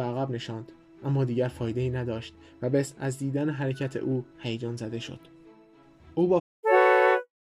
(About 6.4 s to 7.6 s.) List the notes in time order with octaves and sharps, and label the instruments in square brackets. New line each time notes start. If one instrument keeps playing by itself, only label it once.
[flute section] A4
C#5
F#4
B4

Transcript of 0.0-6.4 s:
عقب نشاند اما دیگر فایده ای نداشت و بس از دیدن حرکت او هیجان زده شد. او با